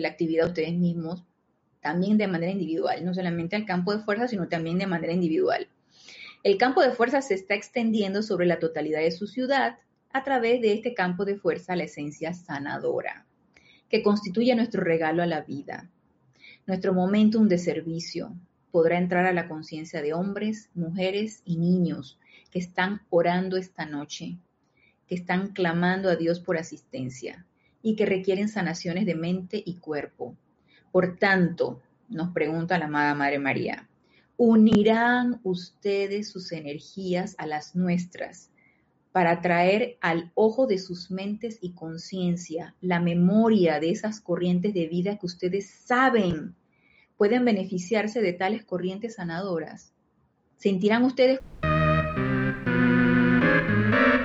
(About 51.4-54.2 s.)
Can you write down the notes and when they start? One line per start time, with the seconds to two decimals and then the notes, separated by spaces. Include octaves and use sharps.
51.63 D#2 D#5
52.17 C3 G3
52.66 B2 F3 B3
53.41 E3 C#4 D4 G#4 C5
53.68 A2 G#3
53.92 B3 C4 A#4 C#5 D5 E5